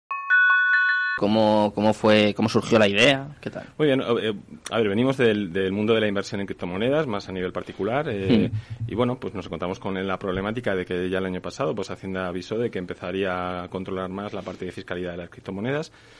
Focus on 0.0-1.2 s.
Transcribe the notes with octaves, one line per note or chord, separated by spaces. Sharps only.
C#6
F#6 A6
C#6
F#6 A6
A6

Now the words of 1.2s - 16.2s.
¿Cómo, cómo fue, cómo surgió la idea? ¿Qué tal? Muy bien, eh, a ver, venimos del, del mundo de la inversión en criptomonedas, más a nivel particular, eh, y bueno, pues nos encontramos con la problemática de que ya el año pasado, pues Hacienda avisó de que empezaría a controlar más la parte de fiscalidad de las criptomonedas